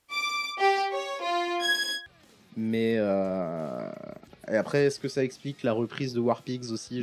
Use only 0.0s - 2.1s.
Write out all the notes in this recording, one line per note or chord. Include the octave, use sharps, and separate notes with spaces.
D6
G4
C#5
F4
G#6